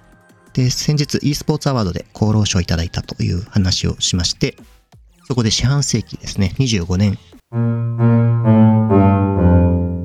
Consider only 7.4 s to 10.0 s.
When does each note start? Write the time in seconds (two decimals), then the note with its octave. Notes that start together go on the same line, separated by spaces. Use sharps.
7.52 A#2
7.98 A#2
8.44 A2
8.90 G2
9.36 F2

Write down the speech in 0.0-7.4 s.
で、先日 e スポーツアワードで厚労省いただいたという話をしまして、そこで四半世紀ですね、25年